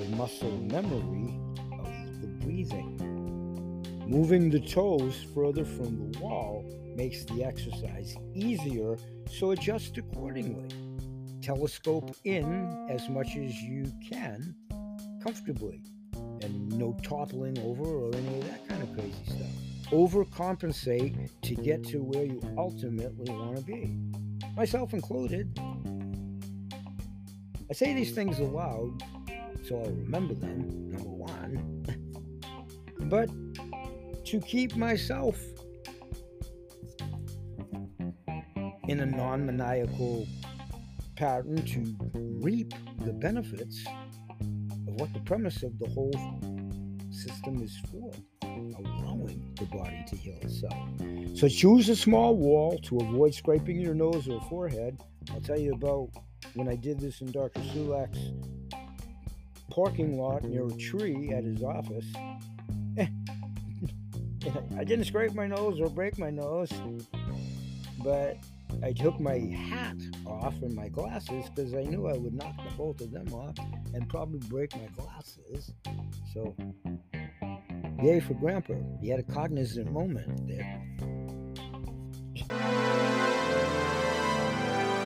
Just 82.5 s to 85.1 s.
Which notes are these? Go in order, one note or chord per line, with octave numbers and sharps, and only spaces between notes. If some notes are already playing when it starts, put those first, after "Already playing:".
Already playing: B2 A3 C4 B4
C5
E2 D3 A3
B5
A2 G3 B3 G5